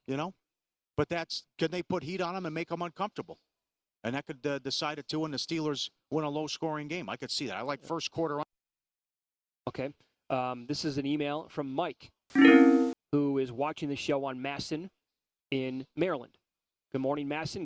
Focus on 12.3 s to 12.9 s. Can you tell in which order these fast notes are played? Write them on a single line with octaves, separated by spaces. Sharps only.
C#4 D#4 E4 A#4 C4